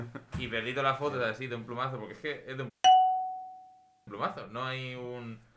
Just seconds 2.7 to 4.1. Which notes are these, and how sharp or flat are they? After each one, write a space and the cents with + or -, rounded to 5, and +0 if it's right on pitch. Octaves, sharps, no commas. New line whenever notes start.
F#5 +15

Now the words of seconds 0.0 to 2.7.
y perdí todas las fotos así de un plumazo, porque es que es de un